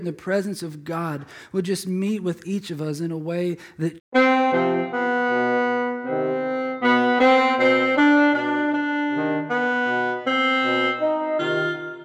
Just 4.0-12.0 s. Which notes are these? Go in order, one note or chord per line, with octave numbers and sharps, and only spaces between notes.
C4
C3 F3 C4
B3
B2
C3 D#3 C4
B2 B3
C4
B2 C4
D4
B2 D4
D4
C3 D#3
B3
B2
C4
B2
D#4
C3 D#3 F4